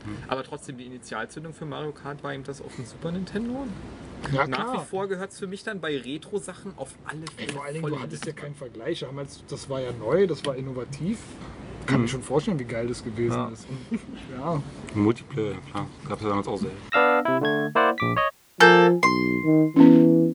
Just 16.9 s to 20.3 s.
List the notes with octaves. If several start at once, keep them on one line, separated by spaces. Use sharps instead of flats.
B3 D4 F5 E6 A#6
C3 E4
D3 A3 G#6
A#3 E4 C5 D5 F#5
A#1 D6 B6
C#5 D#5
F3 A#3 A4 G#5 G6
B1 C6
D#3
E3 B3 C#4